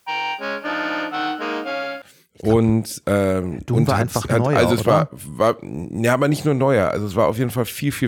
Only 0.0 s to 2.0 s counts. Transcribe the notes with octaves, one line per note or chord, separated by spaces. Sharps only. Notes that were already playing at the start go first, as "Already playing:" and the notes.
G5 A#5
G#3 C#4
F3 D4 D#4
D#3 F#5 E6
G#3 A#3 D#4
C#4 F5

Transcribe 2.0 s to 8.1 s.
und ähm, Doom und war einfach hat, neuer also es oder? war war ja aber nicht nur neuer also es war auf jeden Fall viel viel